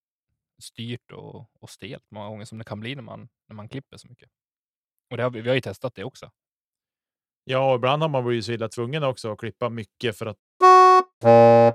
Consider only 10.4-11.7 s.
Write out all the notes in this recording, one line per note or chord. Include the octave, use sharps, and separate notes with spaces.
F#4
A#2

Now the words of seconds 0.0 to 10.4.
styrt och, och stelt många gånger som det kan bli när man, när man klipper så mycket. Och det har vi, vi har ju testat det också. Ja, och ibland har man blivit så illa tvungen också att klippa mycket för att